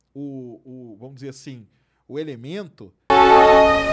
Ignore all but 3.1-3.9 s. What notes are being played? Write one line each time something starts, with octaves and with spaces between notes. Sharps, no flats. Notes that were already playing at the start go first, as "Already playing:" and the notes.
Already playing: C#4 F#4 A4
D#5